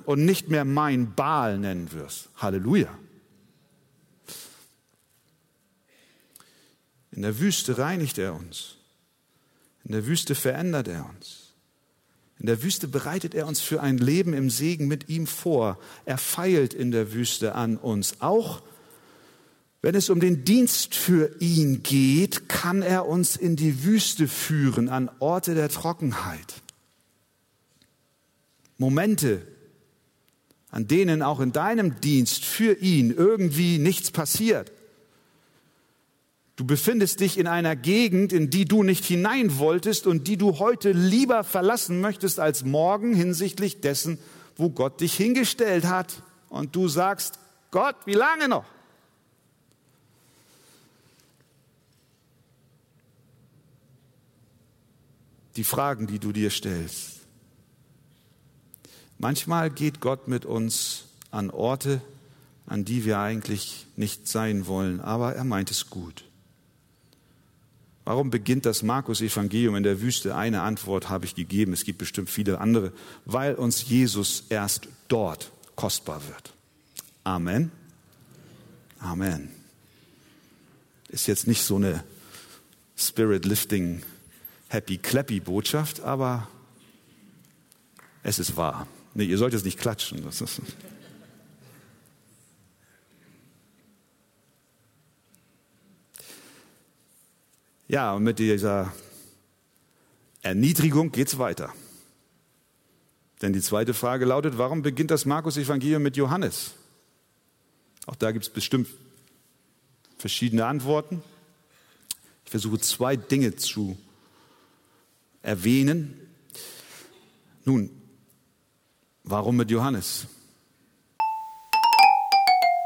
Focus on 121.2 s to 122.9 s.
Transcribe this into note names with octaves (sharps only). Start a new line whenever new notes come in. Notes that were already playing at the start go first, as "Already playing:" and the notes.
Already playing: A5
A5
A#5
A5
G5
G#5
G5
F#5
F5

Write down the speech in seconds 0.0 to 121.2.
und nicht mehr mein Baal nennen wirst. Halleluja. In der Wüste reinigt er uns. In der Wüste verändert er uns. In der Wüste bereitet er uns für ein Leben im Segen mit ihm vor. Er feilt in der Wüste an uns, auch wenn es um den Dienst für ihn geht, kann er uns in die Wüste führen, an Orte der Trockenheit. Momente, an denen auch in deinem Dienst für ihn irgendwie nichts passiert. Du befindest dich in einer Gegend, in die du nicht hinein wolltest und die du heute lieber verlassen möchtest als morgen hinsichtlich dessen, wo Gott dich hingestellt hat. Und du sagst, Gott, wie lange noch? Die Fragen, die du dir stellst. Manchmal geht Gott mit uns an Orte, an die wir eigentlich nicht sein wollen, aber er meint es gut. Warum beginnt das Markus-Evangelium in der Wüste? Eine Antwort habe ich gegeben, es gibt bestimmt viele andere, weil uns Jesus erst dort kostbar wird. Amen. Amen. Ist jetzt nicht so eine Spirit-Lifting happy clappy Botschaft, aber es ist wahr. Nee, ihr sollt jetzt nicht klatschen. Das ist ja, und mit dieser Erniedrigung geht's weiter. Denn die zweite Frage lautet, warum beginnt das Markus-Evangelium mit Johannes? Auch da gibt es bestimmt verschiedene Antworten. Ich versuche zwei Dinge zu erwähnen. Nun, warum mit Johannes?